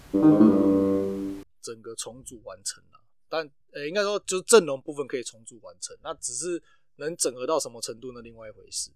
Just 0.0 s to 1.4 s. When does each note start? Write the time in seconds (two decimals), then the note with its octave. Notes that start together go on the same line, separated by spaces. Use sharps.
0.14 G2
0.22 D#3
0.31 G#2
0.39 A2
0.48 G2